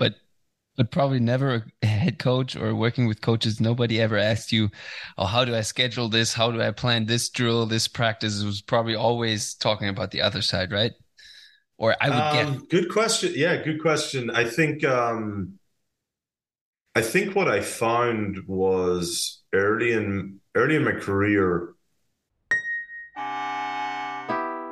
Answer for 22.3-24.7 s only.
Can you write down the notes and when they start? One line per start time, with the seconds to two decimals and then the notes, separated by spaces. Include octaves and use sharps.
22.51 A#6
23.16 C3 D4 F#5 G#5
24.29 B3 E4 G4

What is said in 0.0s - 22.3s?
But but probably never a head coach or working with coaches. Nobody ever asked you, "Oh, how do I schedule this? How do I plan this drill, this practice?" It was probably always talking about the other side, right? Or I would um, get. Good question. Yeah, good question. I think. um I think what I found was early in early in my career,